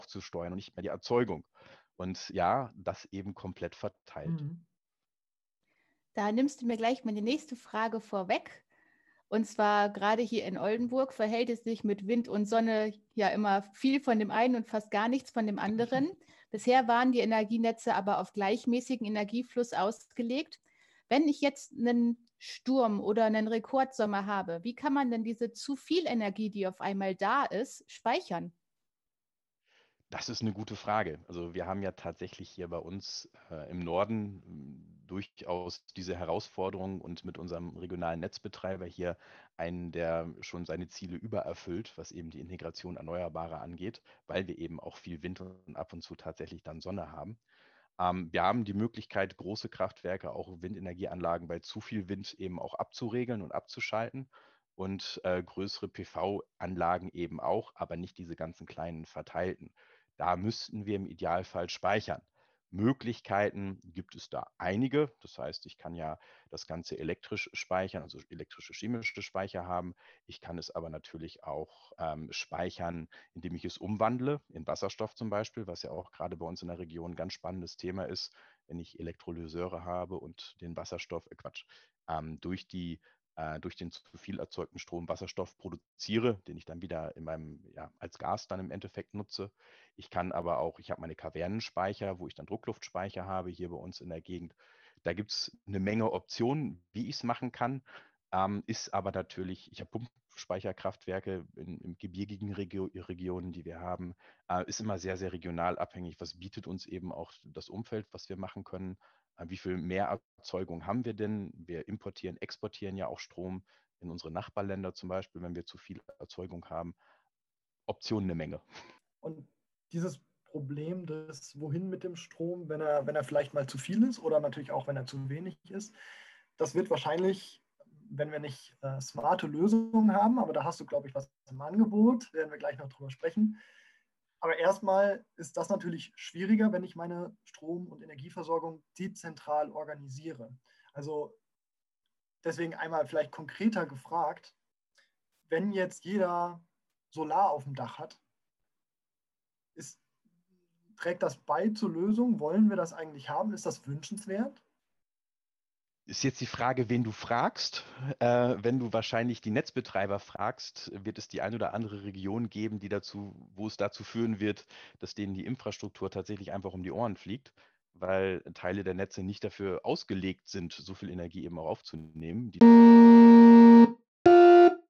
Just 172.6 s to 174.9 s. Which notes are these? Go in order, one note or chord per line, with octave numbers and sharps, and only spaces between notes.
A#3
F4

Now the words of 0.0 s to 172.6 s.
zu steuern und nicht mehr die Erzeugung. Und ja, das eben komplett verteilt. Mhm. Da nimmst du mir gleich mal die nächste Frage vorweg. Und zwar gerade hier in Oldenburg verhält es sich mit Wind und Sonne ja immer viel von dem einen und fast gar nichts von dem anderen. Bisher waren die Energienetze aber auf gleichmäßigen Energiefluss ausgelegt. Wenn ich jetzt einen Sturm oder einen Rekordsommer habe, wie kann man denn diese zu viel Energie, die auf einmal da ist, speichern? Das ist eine gute Frage. Also wir haben ja tatsächlich hier bei uns äh, im Norden äh, durchaus diese Herausforderung und mit unserem regionalen Netzbetreiber hier einen, der schon seine Ziele übererfüllt, was eben die Integration erneuerbarer angeht, weil wir eben auch viel Wind und ab und zu tatsächlich dann Sonne haben. Ähm, wir haben die Möglichkeit, große Kraftwerke, auch Windenergieanlagen bei zu viel Wind eben auch abzuregeln und abzuschalten und äh, größere PV-Anlagen eben auch, aber nicht diese ganzen kleinen verteilten. Da müssten wir im Idealfall speichern. Möglichkeiten gibt es da einige. Das heißt, ich kann ja das Ganze elektrisch speichern, also elektrische chemische Speicher haben. Ich kann es aber natürlich auch ähm, speichern, indem ich es umwandle in Wasserstoff zum Beispiel, was ja auch gerade bei uns in der Region ein ganz spannendes Thema ist, wenn ich Elektrolyseure habe und den Wasserstoff, äh Quatsch, ähm, durch die äh, durch den zu viel erzeugten Strom Wasserstoff produziere, den ich dann wieder in meinem, ja, als Gas dann im Endeffekt nutze. Ich kann aber auch, ich habe meine Kavernenspeicher, wo ich dann Druckluftspeicher habe, hier bei uns in der Gegend. Da gibt es eine Menge Optionen, wie ich es machen kann. Ähm, ist aber natürlich, ich habe Pumpspeicherkraftwerke in, in gebirgigen Regio Regionen, die wir haben, äh, ist immer sehr, sehr regional abhängig. Was bietet uns eben auch das Umfeld, was wir machen können? Äh, wie viel Mehrerzeugung haben wir denn? Wir importieren, exportieren ja auch Strom in unsere Nachbarländer zum Beispiel, wenn wir zu viel Erzeugung haben. Optionen eine Menge. Und dieses Problem des Wohin mit dem Strom, wenn er, wenn er vielleicht mal zu viel ist oder natürlich auch, wenn er zu wenig ist, das wird wahrscheinlich, wenn wir nicht äh, smarte Lösungen haben, aber da hast du, glaube ich, was im Angebot, werden wir gleich noch drüber sprechen, aber erstmal ist das natürlich schwieriger, wenn ich meine Strom- und Energieversorgung dezentral organisiere. Also deswegen einmal vielleicht konkreter gefragt, wenn jetzt jeder Solar auf dem Dach hat, ist, trägt das bei zur Lösung? Wollen wir das eigentlich haben? Ist das wünschenswert? Ist jetzt die Frage, wen du fragst. Äh, wenn du wahrscheinlich die Netzbetreiber fragst, wird es die ein oder andere Region geben, die dazu, wo es dazu führen wird, dass denen die Infrastruktur tatsächlich einfach um die Ohren fliegt, weil Teile der Netze nicht dafür ausgelegt sind, so viel Energie eben auch aufzunehmen, die